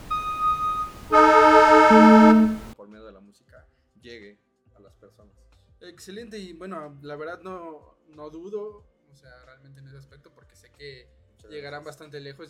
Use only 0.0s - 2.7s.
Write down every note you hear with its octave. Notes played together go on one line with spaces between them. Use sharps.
D#6
D#4 A4 D#6
A3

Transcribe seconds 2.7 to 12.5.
por medio de la música llegue a las personas. Excelente y bueno, la verdad no, no dudo, o sea, realmente en ese aspecto porque sé que Muchas llegarán gracias. bastante lejos